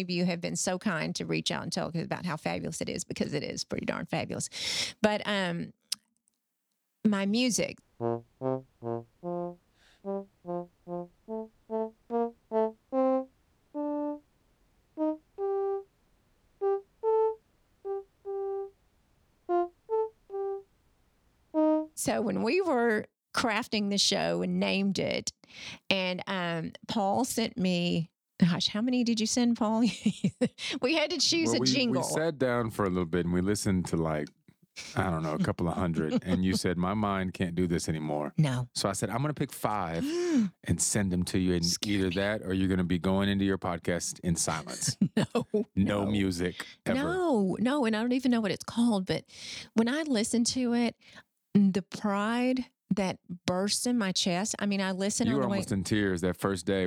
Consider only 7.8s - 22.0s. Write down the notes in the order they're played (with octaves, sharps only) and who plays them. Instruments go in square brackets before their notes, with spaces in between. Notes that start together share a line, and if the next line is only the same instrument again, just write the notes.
[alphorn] A#2
C3
A#2
F3
G3
F3
F3
A3
A3
A#3
A3
C4
D4
D#4
G4
G4
A4
G4
G4
F4
A4
G4
D#4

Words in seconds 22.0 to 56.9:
So when we were crafting the show and named it, and um, Paul sent me gosh, how many did you send, Paul? we had to choose well, a we, jingle. We sat down for a little bit and we listened to like I don't know, a couple of hundred, and you said my mind can't do this anymore. No. So I said I'm going to pick five and send them to you, and Scare either me. that or you're going to be going into your podcast in silence. no, no, no music. Ever. No, no, and I don't even know what it's called. But when I listen to it, mm, the pride that bursts in my chest. I mean, I listen. You were almost way- in tears that first day.